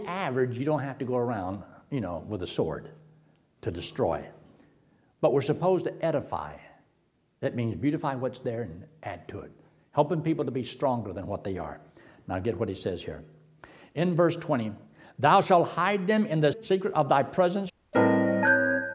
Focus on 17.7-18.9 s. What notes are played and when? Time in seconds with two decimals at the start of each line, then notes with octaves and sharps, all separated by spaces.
17.95 A2 G3 C4 A#4 B4 D#5
18.43 C#5 A5 F#6 G6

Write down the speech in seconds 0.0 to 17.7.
average, you don't have to go around, you know, with a sword to destroy. But we're supposed to edify. That means beautify what's there and add to it, helping people to be stronger than what they are. Now, get what he says here. In verse 20, Thou shalt hide them in the secret of thy presence